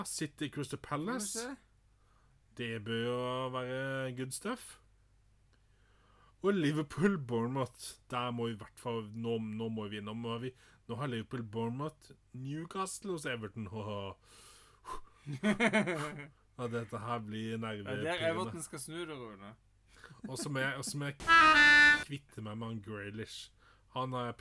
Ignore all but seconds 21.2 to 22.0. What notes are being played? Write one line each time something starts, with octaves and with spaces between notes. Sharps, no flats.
E4
D#4
D4